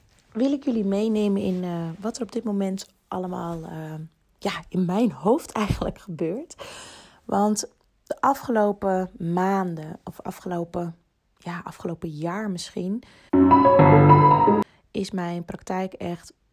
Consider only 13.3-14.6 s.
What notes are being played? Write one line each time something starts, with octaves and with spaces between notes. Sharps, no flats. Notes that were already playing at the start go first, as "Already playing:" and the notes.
F#2
B5
C#5
G1
A4
B5
A#5
G#3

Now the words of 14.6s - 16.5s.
is mijn praktijk echt